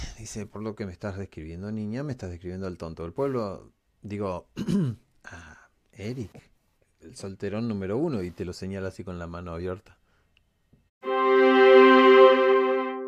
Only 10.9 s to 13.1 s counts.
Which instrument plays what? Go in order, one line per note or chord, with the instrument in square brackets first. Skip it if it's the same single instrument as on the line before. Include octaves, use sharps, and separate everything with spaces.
[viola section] C4 G4 C5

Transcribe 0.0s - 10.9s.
dice, por lo que me estás describiendo, niña, me estás describiendo al tonto del pueblo. Digo, a Eric, el solterón número uno, y te lo señala así con la mano abierta.